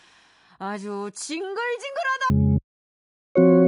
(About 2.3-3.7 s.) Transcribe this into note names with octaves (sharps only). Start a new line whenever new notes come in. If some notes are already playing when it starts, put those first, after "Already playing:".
Already playing: F2 C#3 G#3
F3 C4 F#4 C#5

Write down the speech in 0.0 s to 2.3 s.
아주 징글징글하다